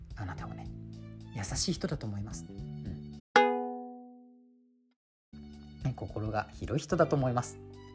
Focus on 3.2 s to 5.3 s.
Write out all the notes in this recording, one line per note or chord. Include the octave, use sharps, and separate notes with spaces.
B3 G#4